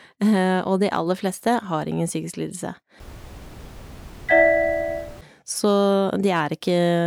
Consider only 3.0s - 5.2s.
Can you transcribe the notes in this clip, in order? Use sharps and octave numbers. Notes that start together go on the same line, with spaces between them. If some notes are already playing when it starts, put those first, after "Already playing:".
E4 D5 E5 F#5 G#6 B6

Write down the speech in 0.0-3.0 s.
Eh, og de aller fleste har ingen psykisk lidelse.